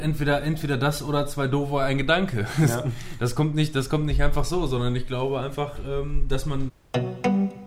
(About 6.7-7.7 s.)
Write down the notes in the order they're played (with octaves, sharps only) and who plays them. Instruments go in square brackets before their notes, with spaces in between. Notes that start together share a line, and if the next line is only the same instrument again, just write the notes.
[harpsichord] B2 [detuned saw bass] F#3
[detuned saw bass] G3 [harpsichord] B3